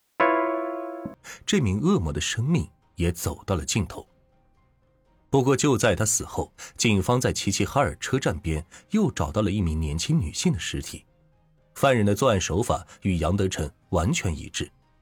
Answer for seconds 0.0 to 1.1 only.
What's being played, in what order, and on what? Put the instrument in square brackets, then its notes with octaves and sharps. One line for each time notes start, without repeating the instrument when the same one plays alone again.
[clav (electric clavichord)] E4 F4 B4 C#5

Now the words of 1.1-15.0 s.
这名恶魔的生命也走到了尽头。不过，就在他死后，警方在齐齐哈尔车站边又找到了一名年轻女性的尸体。犯人的作案手法与杨德成完全一致。